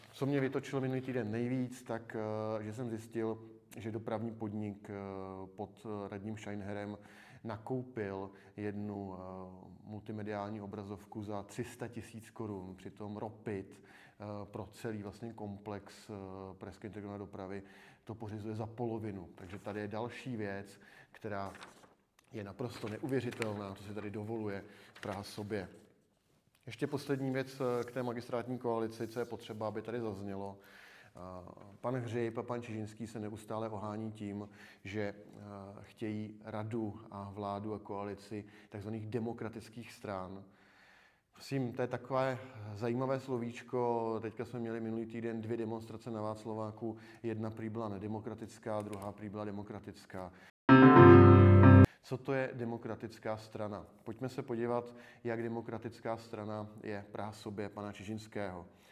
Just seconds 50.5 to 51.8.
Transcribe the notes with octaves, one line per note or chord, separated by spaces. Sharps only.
C3
D3
G2 C3 F3
C3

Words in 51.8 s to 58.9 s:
Co to je demokratická strana? Pojďme se podívat, jak demokratická strana je Praha sobě pana Čižinského.